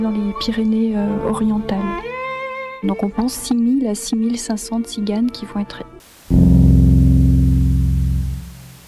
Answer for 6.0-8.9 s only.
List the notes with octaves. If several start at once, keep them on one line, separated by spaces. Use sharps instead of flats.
C2 F2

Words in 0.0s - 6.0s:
dans les Pyrénées orientales. Donc on pense 6000 à 6500 tziganes qui vont être